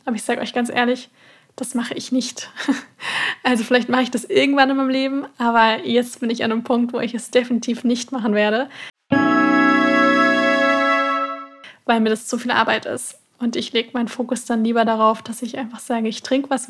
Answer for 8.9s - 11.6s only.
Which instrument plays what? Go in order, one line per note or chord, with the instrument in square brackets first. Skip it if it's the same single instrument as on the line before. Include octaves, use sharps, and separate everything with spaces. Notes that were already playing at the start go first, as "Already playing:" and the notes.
[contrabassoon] B1 [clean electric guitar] C#4 [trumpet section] C#5 E5 [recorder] G#6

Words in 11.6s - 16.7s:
weil mir das zu viel Arbeit ist. Und ich lege meinen Fokus dann lieber darauf, dass ich einfach sage, ich trinke was